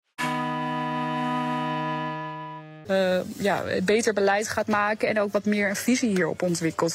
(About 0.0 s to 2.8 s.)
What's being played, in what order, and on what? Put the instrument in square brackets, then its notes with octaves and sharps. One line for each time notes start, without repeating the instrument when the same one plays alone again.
[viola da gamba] D#3 [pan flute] B3 [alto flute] B5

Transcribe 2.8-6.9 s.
Uh, ja, beter beleid gaat maken... en ook wat meer een visie hierop ontwikkelt.